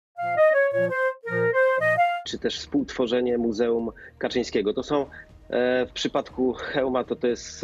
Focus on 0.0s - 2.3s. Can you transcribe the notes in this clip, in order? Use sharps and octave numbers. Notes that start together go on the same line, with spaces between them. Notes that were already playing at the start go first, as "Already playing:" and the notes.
A#2 F3 F5
D#5
C#5
A#2 F3 C#5
C5
A#2 F3 A#4
C5
A#2 F3 D#5
F5